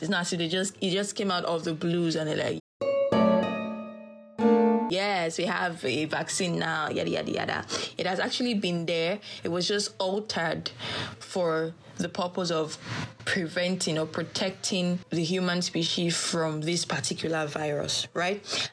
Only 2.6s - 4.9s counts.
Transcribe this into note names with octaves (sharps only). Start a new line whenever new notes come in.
C#5
F#2 F#3 A3 C#5 D5
D#5
A3 A#3 D4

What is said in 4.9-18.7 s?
yes, we have a vaccine now, yada yada yada. It has actually been there. It was just altered for the purpose of preventing or protecting the human species from this particular virus, right?